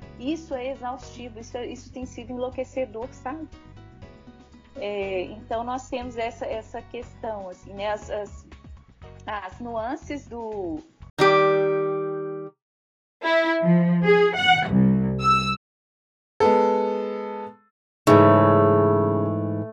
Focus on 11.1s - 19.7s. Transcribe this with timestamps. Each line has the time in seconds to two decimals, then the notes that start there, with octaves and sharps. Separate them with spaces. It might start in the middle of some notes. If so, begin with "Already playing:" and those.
11.18 D#3 G3 G4
13.23 E4
13.62 F3
14.05 G#4
14.36 F#5
14.70 C2
15.21 E6
16.40 G#3 B3 A4
18.07 G#2 C#3 E3 A3 D#4